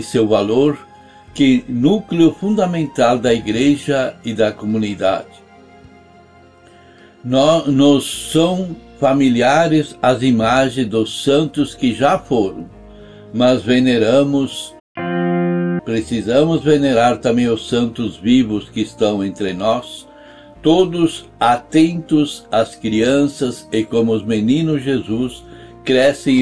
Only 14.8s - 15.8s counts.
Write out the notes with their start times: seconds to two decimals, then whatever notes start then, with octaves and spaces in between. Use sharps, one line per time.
14.97 F3 C4 F4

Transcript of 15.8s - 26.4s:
precisamos venerar também os santos vivos que estão entre nós, todos atentos às crianças e como os meninos Jesus crescem